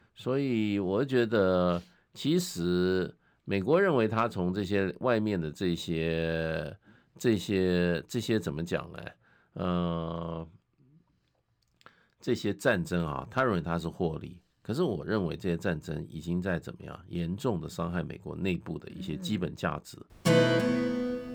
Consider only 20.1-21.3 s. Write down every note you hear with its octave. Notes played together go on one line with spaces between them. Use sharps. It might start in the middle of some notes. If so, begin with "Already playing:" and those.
B2 A3 D#4 E4 B4 C5
B3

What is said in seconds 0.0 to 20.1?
所以我觉得其实。美国认为他从这些外面的这些、这些、这些怎么讲呢？呃，这些战争啊，他认为他是获利。可是我认为这些战争已经在怎么样严重的伤害美国内部的一些基本价值，